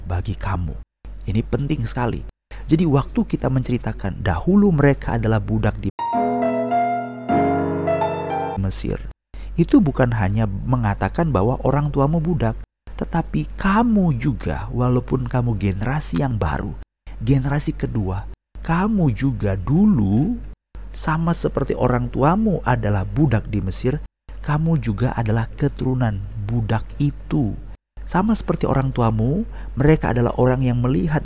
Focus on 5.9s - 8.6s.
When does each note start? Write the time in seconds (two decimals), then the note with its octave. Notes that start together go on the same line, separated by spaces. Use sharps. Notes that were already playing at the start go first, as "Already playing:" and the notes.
5.99 A#5
6.13 B2 G#3 B3 F5
6.42 E5
6.71 F5
7.29 F#2 C#3 E3 G#3 F5
7.87 E5
8.01 A5
8.30 G5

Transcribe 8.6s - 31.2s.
Mesir, itu bukan hanya mengatakan bahwa orang tuamu budak, tetapi kamu juga walaupun kamu generasi yang baru, generasi kedua, kamu juga dulu sama seperti orang tuamu adalah budak di Mesir, kamu juga adalah keturunan budak itu. Sama seperti orang tuamu, mereka adalah orang yang melihat